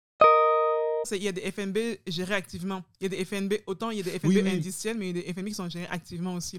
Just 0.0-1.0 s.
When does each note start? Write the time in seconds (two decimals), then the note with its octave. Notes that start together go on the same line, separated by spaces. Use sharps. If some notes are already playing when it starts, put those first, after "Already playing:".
0.21 A#4 D#5 D#6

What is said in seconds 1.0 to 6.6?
c'est- Il y a des FNB gérés activement. Il y a des FNB, autant il y a des FNB Oui, oui. indiciels, mais il y a des FNB qui sont gérés activement aussi.